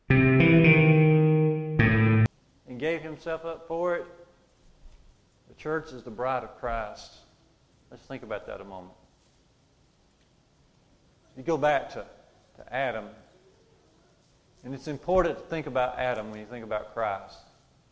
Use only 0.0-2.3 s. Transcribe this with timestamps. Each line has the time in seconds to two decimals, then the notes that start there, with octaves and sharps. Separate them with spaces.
0.10 C3
0.40 E3
0.64 D#3
1.79 A2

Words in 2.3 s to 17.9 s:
and gave himself up for it. The church is the bride of Christ. Let's think about that a moment. You go back to, to Adam and it's important to think about Adam when you think about Christ.